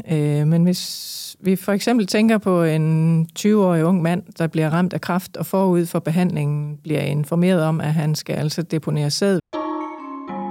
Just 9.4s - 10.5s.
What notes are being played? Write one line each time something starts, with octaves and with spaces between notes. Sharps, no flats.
D#4 F4 D#5 A5 A#5 C#6
C#7
C#4 C6
G3 B3 F4 G#5